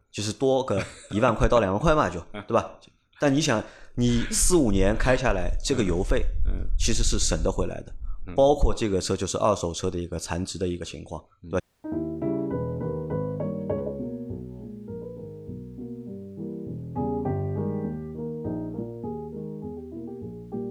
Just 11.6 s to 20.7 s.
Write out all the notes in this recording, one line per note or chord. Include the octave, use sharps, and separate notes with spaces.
D#4
D#2 E4
C#3 G3 E4
E1 B4
D#2 D#3 A#3 B4
G#1 B4
G2 D#3 G3 A#3 C#5
C#2 C#5
B4
C#5
B2 A#3
B1
A#2 G#3
A#1 A#4
B4
G#2 D#3 G#3 A#4
B1
B2 A#3
G2
E3 G3 A#3
E1
E2 C#3 G3 G#4
G1 G4
G2 D#3 G#3
D#2
D#3 A#3
A#1 D#4
A#2 A#3
D#2 G#4
D#3 G#3 A#4
E2 G#4
G4
B2 A#3 E4
G4
A#1 G#4
A#2 G3 A#3 G4